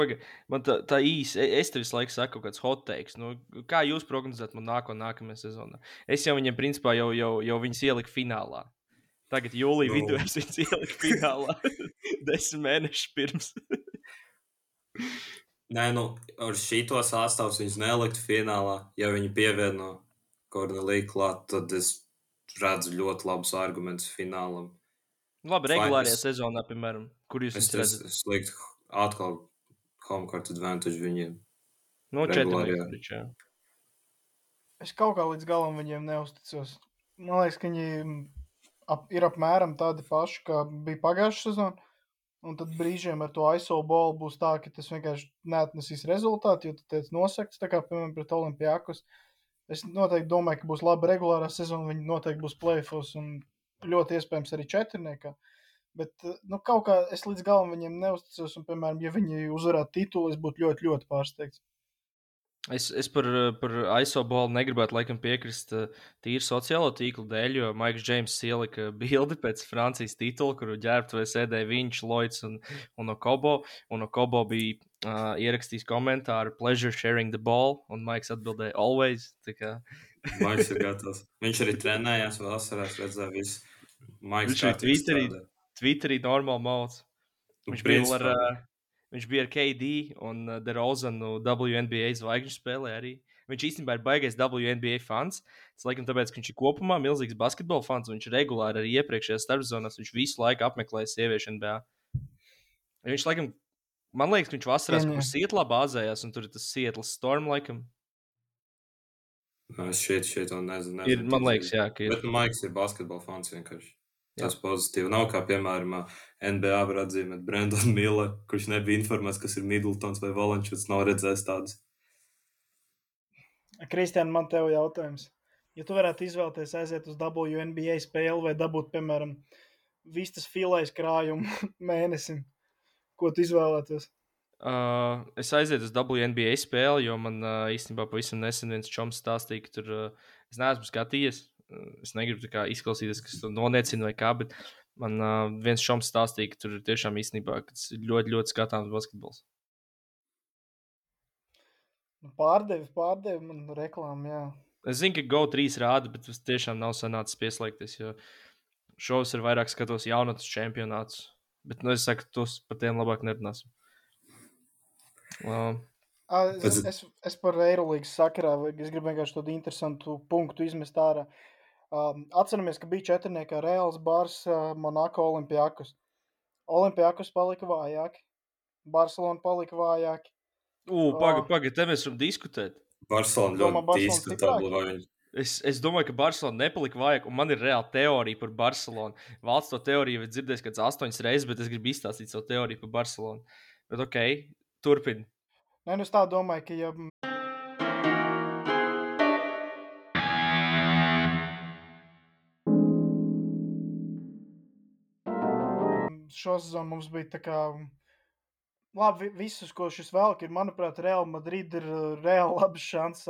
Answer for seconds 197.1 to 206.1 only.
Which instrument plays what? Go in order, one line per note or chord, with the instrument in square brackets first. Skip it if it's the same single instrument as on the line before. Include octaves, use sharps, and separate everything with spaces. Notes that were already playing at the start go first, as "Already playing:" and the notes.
[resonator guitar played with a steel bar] C4
E3 A#3 C4 C#4 E4
E3 A#3 D#4 F#4
B3 E4 G#4 C5
D4 G4 B4 C#5 D#5 E5
[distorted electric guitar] E2 G#5
[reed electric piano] E3 G#3 A3 C4 D4
[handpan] G3 A3 A#3 F4 A#4 E5
B2 A3 B3 D#4 F#4 A4
G3 C4 C5
E3 A3 D4 G4 G#4 D#5
B2 E5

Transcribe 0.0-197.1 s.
Paga. Man tā, tā īsi, e- es tev visu laiku saku, kaut kāds hot takes. Nu, kā jūs prognozējat man nāko, nākamajā sezonā? Es jau viņiem, principā, jau, jau, jau viņus ieliku finālā. Tagad jūlijā Nu. vidū es viņus ieliku finālā. Desmit mēnešus pirms. Nē, nu, ar šīto sastāvus viņus nelikt finālā. Ja viņi pievieno Korneliju klāt, tad es redzu ļoti labus argumentus finālam. Labi, Fine, regulārajā es- sezonā, piemēram, kur jūs Es, viņus es, redzat? es liktu atkal home court advantage viņiem. No regulārajā. četriem. Es kaut kā līdz galam viņiem neusticos. Man liekas, ka viņi ap, ir apmēram tādi paši, kā bija pagājušā sezonā. Un tad brīžiem ar to ISO bolu būs tā, ka tas vienkārši neatnesīs rezultātu, jo tu tiec nosakts, tā kā, piemēram, pret Olimpijākus. Es noteikti domāju, ka būs laba regulārā sezona, viņi noteikti būs plēfos un ļoti iespējams arī četrniekā. Bet, nu, kaut kā es līdz galam viņiem neusticos, un, piemēram, ja viņi uzvarētu titulu, es būtu ļoti, ļoti pārsteigts. Es, es par, par ISO bolu negribētu laikam piekrist uh, tīri sociālo tīklu dēļ, jo Maiks Džeims ielika bildi pēc Francijas titula, kuru ģērbtuvē sēdēja viņš, Lloyds un, un Okobo. Un Okobo bija uh, ierakstījis komentāru Pleasure sharing the ball, un Maiks atbildēja always. Maiks ir gatavs. Viņš arī trenējās vasarā, es redzēju visu. Maiks Viņš arī Twitterī- strādā. Twitterī normāli mauts. Nu, Viņš bija vēl ar, principā, uh, viņš bija ar KD un uh, DeRozanu WNBA zvaigžņu spēlē arī. Viņš īstenībā ir baigais WNBA fans. Tas laikam tāpēc, ka viņš ir kopumā milzīgs basketbola fans. un Viņš regulāri arī iepriekšējās starpzonās, viņš visu laiku apmeklēja sieviešu NBA. Viņš laikam, man liekas, ka viņš vasarā Pieņem. kur Sietlā bāzējās, un tur ir tas Sietlas Storm laikam. Es šeit, šeit to nezinu. Ir, nezinu man liekas, jā, ka ir. Bet nu, Maiks ir basketbola fans vienkārši. Tas pozitīvi. Nav kā, piemēram, NBA var atzīmēt Brendonu Miller, kurš nebija informēts, kas ir Middletons vai Valančuts, nav redzējis tādus. Kristiāna, man te ir jautājums. Ja tu varētu izvēlēties aiziet uz WNBA spēli vai dabūt, piemēram, vistas filēs krājumu mēnesim, ko tu izvēlētos? Uh, es aizietu uz WNBA spēli, jo man uh, īstenībā pavisam nesen viens čoms stāstīja, ka tur uh, es neesmu skatījies. Uh, es negribu kā izklausīties, kas to noniecina vai kā, bet man uh, viens čoms stāstīja, ka tur ir tiešām īstenībā ļoti, ļoti skatāms basketbols. Nu, Pārdevi, pārdevi man reklāmu, jā. Es zinu, ka GO3 rāda, bet tas tiešām nav sanācis pieslēgties, jo šovs ir vairāk skatos jaunatnes čempionātus. Bet, nu, es saku, tos par tiem labāk nerunāsim. Ā, Es, es, es par Eirolandes sakarā, gribu vienkārši tādu interesantu punktu izmest ārā. Um, atceramies, ka bija četrniekā Reāls Bārs, Monako Olimpijākus. Olimpijākus palika vājāki, Barcelona palika vājāki. uh, Pagaid, Ā. pagaid, te mēs varam diskutēt. Barcelona ļoti viņi- Es, es domāju, ka Barcelona nepalika vajag, un man ir reāla teorija par Barcelonu. Valsts to teoriju ir dzirdējis kāds astoņas reizes, bet es gribu izstāstīt savu teoriju par Barcelonu. Bet ok, turpini. Nē, nu es tā domāju, ka ja